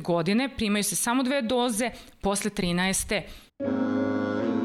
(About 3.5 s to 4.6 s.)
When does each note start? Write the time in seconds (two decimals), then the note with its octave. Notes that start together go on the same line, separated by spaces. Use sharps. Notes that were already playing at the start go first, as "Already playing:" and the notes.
3.60 C#4
3.64 G#2 A#3 C4
3.95 C#4
4.05 A#3 C4
4.37 A#2 C#4
4.47 A2 A#3 C4